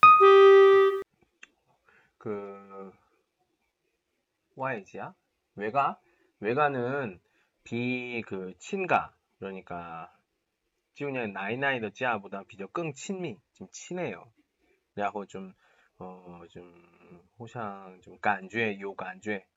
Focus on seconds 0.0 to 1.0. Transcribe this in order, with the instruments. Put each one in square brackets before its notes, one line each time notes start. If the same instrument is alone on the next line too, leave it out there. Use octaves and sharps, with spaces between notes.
[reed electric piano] D#6
[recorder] G4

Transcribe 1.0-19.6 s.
그, 와이지야? 외가? 외가는 비, 그, 친가. 그러니까, 지우냐, 나이나이 더 지아보다 비교 끙 친미. 좀 친해요. 然后 좀, 어, 좀, 호상, 좀, 간죄, 요 간죄.